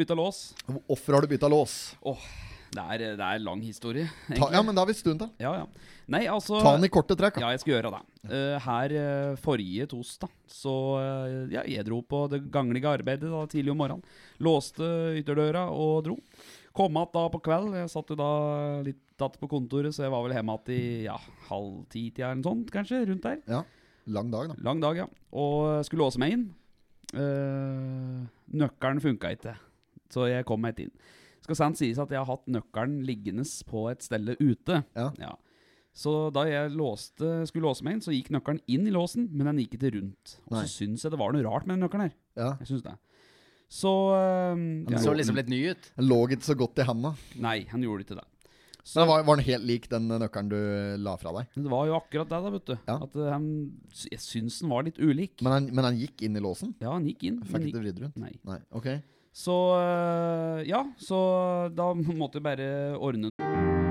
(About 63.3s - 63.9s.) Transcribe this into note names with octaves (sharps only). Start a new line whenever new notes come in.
D#3 G4
F2